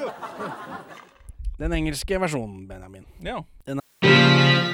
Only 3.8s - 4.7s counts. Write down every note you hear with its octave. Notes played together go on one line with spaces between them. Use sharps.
A#2 C#3 F3 G3 F5 B6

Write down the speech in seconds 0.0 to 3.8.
jo! Den engelske versjonen, Benjamin. Ja. Den